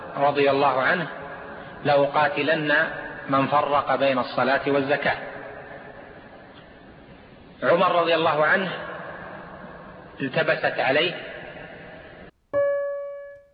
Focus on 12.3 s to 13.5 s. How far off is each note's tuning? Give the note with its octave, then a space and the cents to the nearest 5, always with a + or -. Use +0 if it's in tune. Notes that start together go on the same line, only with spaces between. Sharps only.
C#5 +35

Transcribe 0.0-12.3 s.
رضي الله عنه لأقاتلن من فرق بين الصلاة والزكاة. عمر رضي الله عنه التبست عليه